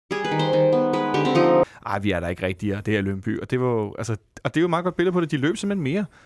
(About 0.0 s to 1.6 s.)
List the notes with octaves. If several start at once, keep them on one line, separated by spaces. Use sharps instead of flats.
G3 G#4
B4
D#3
C5
D#3
B3
G#3 B4
D3 G4
C4
F3 D#4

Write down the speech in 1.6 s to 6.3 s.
Ej, vi er der ikke rigtige, og det er Lønby. Og det var jo, altså, og det er jo et meget godt billede på det. De løb simpelthen mere.